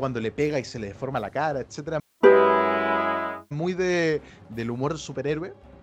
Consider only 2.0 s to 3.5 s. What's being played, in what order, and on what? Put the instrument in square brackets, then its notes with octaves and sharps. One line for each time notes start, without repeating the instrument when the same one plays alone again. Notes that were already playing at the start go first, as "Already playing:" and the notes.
[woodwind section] F#2 G#3 E4 [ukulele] G4 B4